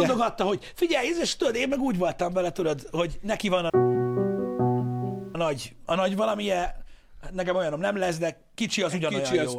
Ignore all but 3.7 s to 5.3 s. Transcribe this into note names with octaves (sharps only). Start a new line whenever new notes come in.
B2 F#4
B2
G3
B3
B2
B2
G3